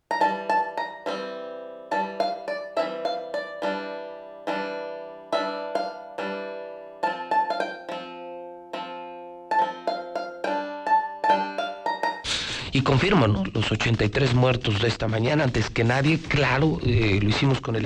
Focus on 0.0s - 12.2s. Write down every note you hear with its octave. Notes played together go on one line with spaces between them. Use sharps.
A#5
E3 G3 A5
A5
A#5
E3 G3 C4
E3 G3 A5
F5
D5
E3 G3 C4 E5
F5
D5
E3 G3 D4
E3 G3 D4
E3 G3 D4 E5
F5
E3 G3 D4
F3 C4 A5
A5
F5
G5
F3 C4
F3 C4
A5
F3 C4
F5
F5
G3 D4 G5
A5
A5
G3 D4 G5
F5
A#5
A#5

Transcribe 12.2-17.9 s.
Y confirmo, ¿no? Los 83 muertos de esta mañana, antes que nadie, claro, eh, lo hicimos con el